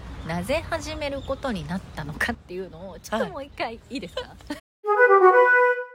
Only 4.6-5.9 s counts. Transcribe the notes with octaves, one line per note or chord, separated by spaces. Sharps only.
G#4
B4
G4
F#4
B4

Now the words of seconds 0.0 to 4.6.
なぜ始めることになったのかっていうのをちょっともう一回いいですか、